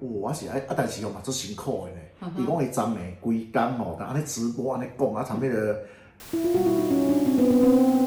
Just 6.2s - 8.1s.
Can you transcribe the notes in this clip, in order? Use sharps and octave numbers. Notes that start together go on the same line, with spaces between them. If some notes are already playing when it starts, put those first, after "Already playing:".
E4
F4
B2 G3 A#3 F#4
E4
D#4
C#4
D4
C4
B3
B3
C4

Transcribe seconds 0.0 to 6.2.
哇是哎啊，但是哦嘛，做辛苦的呢。伊讲伊昨暝规工哦，但安尼直播安尼讲啊，参那个